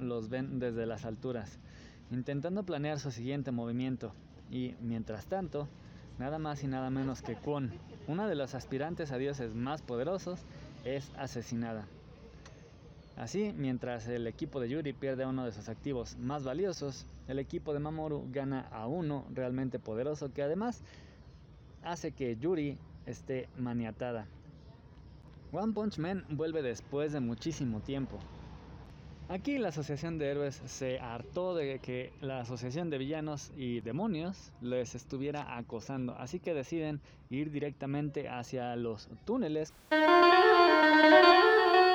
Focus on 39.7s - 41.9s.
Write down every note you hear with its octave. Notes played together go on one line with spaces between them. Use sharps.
D#4
F4
F4
F#4
A4
F4
D#4
D#4
D#4
D#4
F#4
F4
F#4
A4
F#4
F4
F#4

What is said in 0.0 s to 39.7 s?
los ven desde las alturas, intentando planear su siguiente movimiento. Y mientras tanto, nada más y nada menos que Kwon, una de los aspirantes a dioses más poderosos, es asesinada. Así, mientras el equipo de Yuri pierde uno de sus activos más valiosos, el equipo de Mamoru gana a uno realmente poderoso que además hace que Yuri esté maniatada. One Punch Man vuelve después de muchísimo tiempo. Aquí la Asociación de Héroes se hartó de que la Asociación de Villanos y Demonios les estuviera acosando, así que deciden ir directamente hacia los túneles